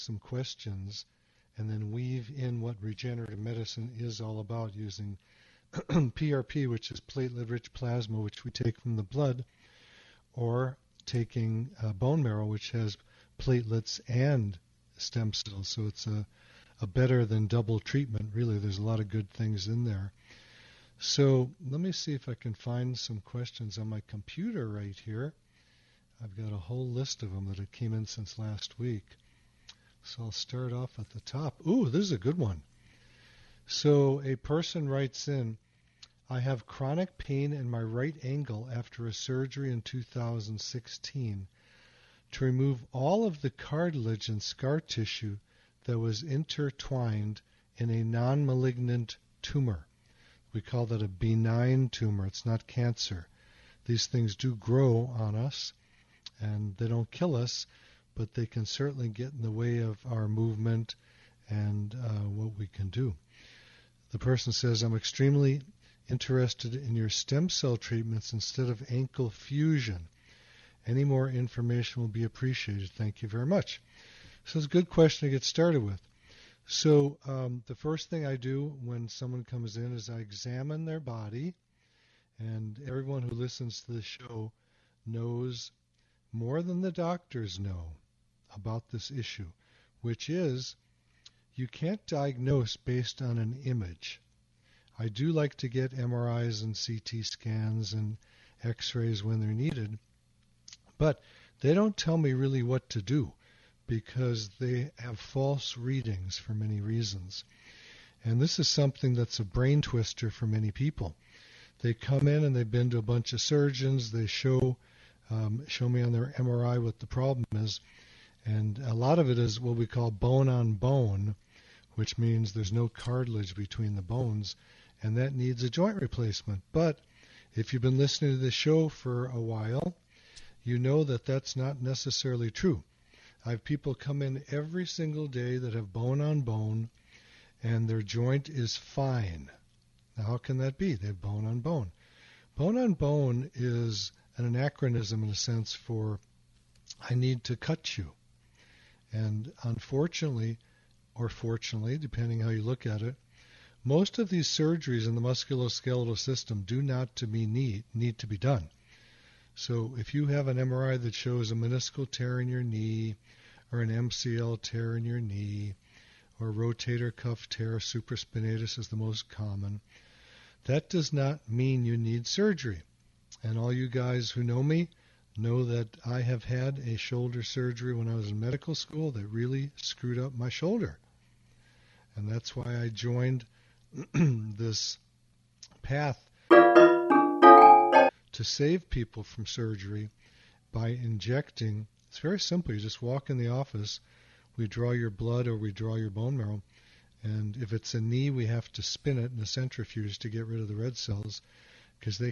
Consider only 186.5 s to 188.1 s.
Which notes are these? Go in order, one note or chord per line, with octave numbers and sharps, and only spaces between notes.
F4 G#4 B4 D5 F5
F4 B4 D#5 B5
D4 G#4
D4 F4 A4 C#5 F5 G#5
G5 G#5
C5 C#5 D#5 G5 A5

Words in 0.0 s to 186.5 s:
some questions and then weave in what regenerative medicine is all about using PRP, which is platelet rich plasma, which we take from the blood, or taking uh, bone marrow, which has platelets and stem cells. So it's a, a better than double treatment, really. There's a lot of good things in there. So let me see if I can find some questions on my computer right here. I've got a whole list of them that have came in since last week. So I'll start off at the top. Ooh, this is a good one. So a person writes in, I have chronic pain in my right ankle after a surgery in 2016 to remove all of the cartilage and scar tissue that was intertwined in a non malignant tumor. We call that a benign tumor. It's not cancer. These things do grow on us and they don't kill us, but they can certainly get in the way of our movement and uh, what we can do. The person says, I'm extremely interested in your stem cell treatments instead of ankle fusion. Any more information will be appreciated. Thank you very much. So it's a good question to get started with. So um, the first thing I do when someone comes in is I examine their body, and everyone who listens to the show knows more than the doctors know about this issue, which is you can't diagnose based on an image. I do like to get MRIs and CT scans and X-rays when they're needed, but they don't tell me really what to do because they have false readings for many reasons. And this is something that's a brain twister for many people. they come in and they've been to a bunch of surgeons. They show um, show me on their MRI what the problem is, and a lot of it is what we call bone on bone, which means there's no cartilage between the bones, and that needs a joint replacement. But if you've been listening to this show for a while, you know that that's not necessarily true. I have people come in every single day that have bone on bone, and their joint is fine. Now, how can that be? They have bone on bone. Bone on bone is an anachronism in a sense for I need to cut you. And unfortunately, or fortunately, depending how you look at it, most of these surgeries in the musculoskeletal system do not to be need, need to be done. So if you have an MRI that shows a meniscal tear in your knee, or an MCL tear in your knee, or rotator cuff tear, supraspinatus is the most common, that does not mean you need surgery. And all you guys who know me know that I have had a shoulder surgery when I was in medical school that really screwed up my shoulder. And that's why I joined this path